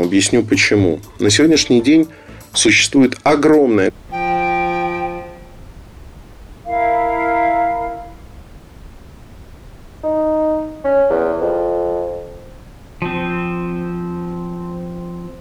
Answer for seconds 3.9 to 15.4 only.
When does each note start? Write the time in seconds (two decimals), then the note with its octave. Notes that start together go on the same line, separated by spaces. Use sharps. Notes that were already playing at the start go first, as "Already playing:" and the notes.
4.12 F3 G5
6.66 E4 A#4 F5
10.03 D#4
10.84 C#4
11.10 E2
11.41 F2
13.02 F3 C4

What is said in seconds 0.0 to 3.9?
Объясню почему. На сегодняшний день существует огромное